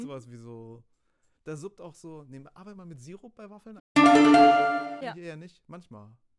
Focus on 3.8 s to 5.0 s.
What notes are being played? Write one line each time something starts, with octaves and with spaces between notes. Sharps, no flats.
D4
F5
A4
D4
F5